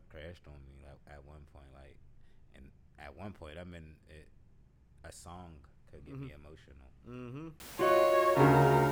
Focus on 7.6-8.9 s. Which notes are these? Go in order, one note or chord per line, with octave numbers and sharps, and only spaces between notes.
F4 F#4 C#5 D#5
D2 C#3 A#4